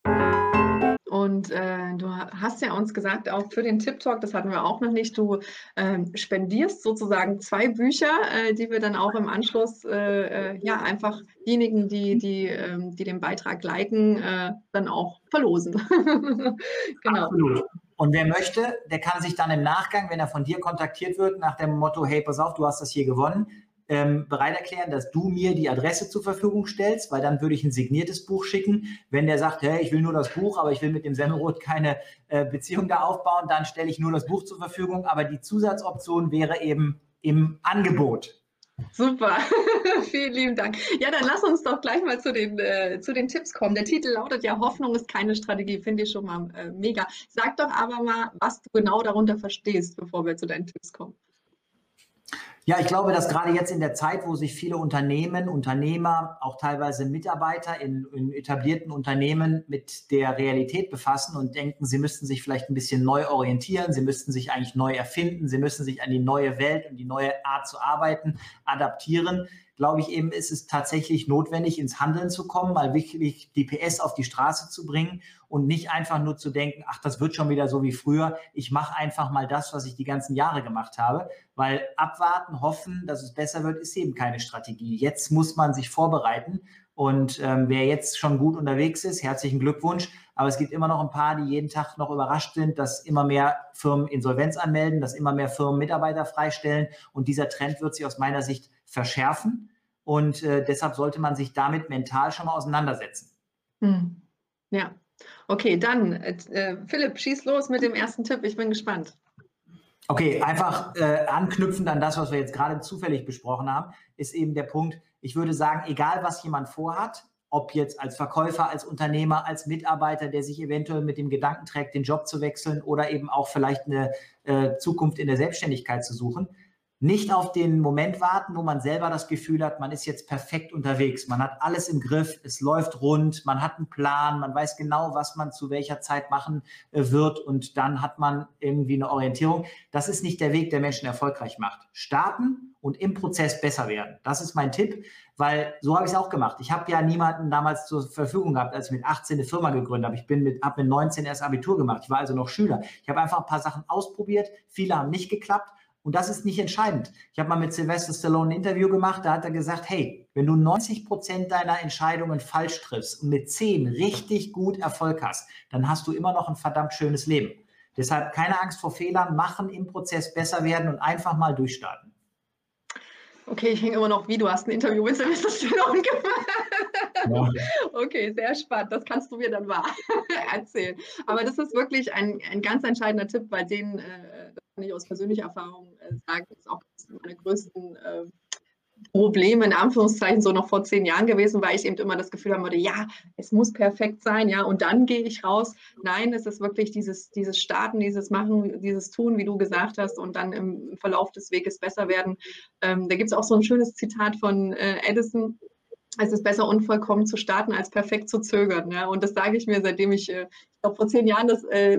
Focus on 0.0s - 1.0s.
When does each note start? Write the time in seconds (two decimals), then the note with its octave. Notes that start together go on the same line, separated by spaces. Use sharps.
0.05 F1 G#4
0.19 F#2
0.33 B5
0.53 F1 C6 E7
0.81 A3 C4 F#5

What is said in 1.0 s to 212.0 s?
Und äh, du hast ja uns gesagt, auch für den Tip Talk, das hatten wir auch noch nicht, du äh, spendierst sozusagen zwei Bücher, äh, die wir dann auch im Anschluss, äh, äh, ja, einfach diejenigen, die, die, ähm, die den Beitrag liken, äh, dann auch verlosen. genau. Absolut. Und wer möchte, der kann sich dann im Nachgang, wenn er von dir kontaktiert wird, nach dem Motto, hey, pass auf, du hast das hier gewonnen, ähm, bereit erklären, dass du mir die Adresse zur Verfügung stellst, weil dann würde ich ein signiertes Buch schicken. Wenn der sagt, hey, ich will nur das Buch, aber ich will mit dem Semmelrot keine äh, Beziehung da aufbauen, dann stelle ich nur das Buch zur Verfügung. Aber die Zusatzoption wäre eben im Angebot. Super, vielen lieben Dank. Ja, dann lass uns doch gleich mal zu den, äh, zu den Tipps kommen. Der Titel lautet ja Hoffnung ist keine Strategie, finde ich schon mal äh, mega. Sag doch aber mal, was du genau darunter verstehst, bevor wir zu deinen Tipps kommen. Ja, ich glaube, dass gerade jetzt in der Zeit, wo sich viele Unternehmen, Unternehmer, auch teilweise Mitarbeiter in, in, etablierten Unternehmen mit der Realität befassen und denken, sie müssten sich vielleicht ein bisschen neu orientieren, sie müssten sich eigentlich neu erfinden, sie müssen sich an die neue Welt und die neue Art zu arbeiten adaptieren, glaube ich eben, ist es tatsächlich notwendig, ins Handeln zu kommen, mal wirklich die PS auf die Straße zu bringen und nicht einfach nur zu denken, ach, das wird schon wieder so wie früher. Ich mache einfach mal das, was ich die ganzen Jahre gemacht habe, weil abwarten, hoffen, dass es besser wird, ist eben keine Strategie. Jetzt muss man sich vorbereiten und ähm, wer jetzt schon gut unterwegs ist, herzlichen Glückwunsch. Aber es gibt immer noch ein paar, die jeden Tag noch überrascht sind, dass immer mehr Firmen Insolvenz anmelden, dass immer mehr Firmen Mitarbeiter freistellen. Und dieser Trend wird sich aus meiner Sicht verschärfen. Und äh, deshalb sollte man sich damit mental schon mal auseinandersetzen. Hm. Ja, okay, dann äh, Philipp, schieß los mit dem ersten Tipp. Ich bin gespannt. Okay, einfach äh, anknüpfend an das, was wir jetzt gerade zufällig besprochen haben, ist eben der Punkt, ich würde sagen, egal was jemand vorhat, ob jetzt als Verkäufer, als Unternehmer, als Mitarbeiter, der sich eventuell mit dem Gedanken trägt, den Job zu wechseln oder eben auch vielleicht eine äh, Zukunft in der Selbstständigkeit zu suchen, nicht auf den Moment warten, wo man selber das Gefühl hat, man ist jetzt perfekt unterwegs, man hat alles im Griff, es läuft rund, man hat einen Plan, man weiß genau, was man zu welcher Zeit machen äh, wird und dann hat man irgendwie eine Orientierung. Das ist nicht der Weg, der Menschen erfolgreich macht. Starten und im Prozess besser werden. Das ist mein Tipp, weil so habe ich es auch gemacht. Ich habe ja niemanden damals zur Verfügung gehabt, als ich mit 18 eine Firma gegründet habe. Ich bin mit, habe mit 19 erst Abitur gemacht. Ich war also noch Schüler. Ich habe einfach ein paar Sachen ausprobiert. Viele haben nicht geklappt und das ist nicht entscheidend. Ich habe mal mit Sylvester Stallone ein Interview gemacht, da hat er gesagt, hey, wenn du 90 Prozent deiner Entscheidungen falsch triffst und mit 10 richtig gut Erfolg hast, dann hast du immer noch ein verdammt schönes Leben. Deshalb keine Angst vor Fehlern, machen im Prozess besser werden und einfach mal durchstarten. Okay, ich hänge immer noch, wie du hast ein Interview mit Sylvester Stallone gemacht. Ja. Okay, sehr spannend. Das kannst du mir dann mal erzählen. Aber das ist wirklich ein, ein ganz entscheidender Tipp, bei denen äh, kann ich aus persönlicher Erfahrung äh, sagen, ist auch meine größten äh, Probleme in Anführungszeichen so noch vor zehn Jahren gewesen, weil ich eben immer das Gefühl haben würde, ja, es muss perfekt sein, ja, und dann gehe ich raus. Nein, es ist wirklich dieses, dieses Starten, dieses Machen, dieses Tun, wie du gesagt hast, und dann im Verlauf des Weges besser werden. Ähm, da gibt es auch so ein schönes Zitat von äh, Edison, es ist besser, unvollkommen zu starten, als perfekt zu zögern. Ja? Und das sage ich mir, seitdem ich, äh, ich glaube, vor zehn Jahren das, äh,